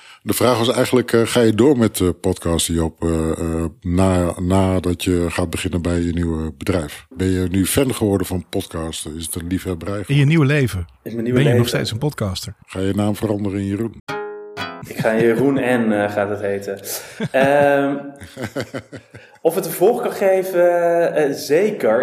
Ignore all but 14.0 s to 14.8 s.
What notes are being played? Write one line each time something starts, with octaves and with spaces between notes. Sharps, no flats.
G#3 D#4 A#4
F3 B3 C4 B4 E5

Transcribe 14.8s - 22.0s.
Ik ga Jeroen en eh, gaat het heten. Ehm, of het een volg kan geven, zeker.